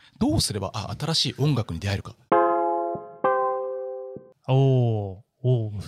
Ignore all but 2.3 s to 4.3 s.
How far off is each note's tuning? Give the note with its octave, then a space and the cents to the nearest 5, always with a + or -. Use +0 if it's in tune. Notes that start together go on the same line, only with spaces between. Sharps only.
F4 -30 G#4 +25 C5 +0
G4 +0 C5 -20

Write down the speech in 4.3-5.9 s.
おおお